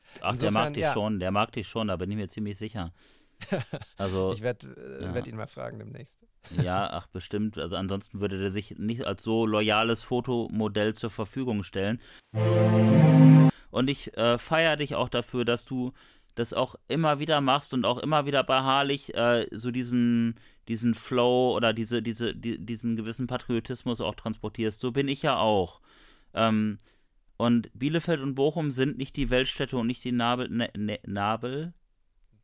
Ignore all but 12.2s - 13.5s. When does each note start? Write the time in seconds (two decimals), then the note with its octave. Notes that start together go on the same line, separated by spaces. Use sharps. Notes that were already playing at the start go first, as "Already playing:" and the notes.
12.32 A2 F3
12.87 C3 D#3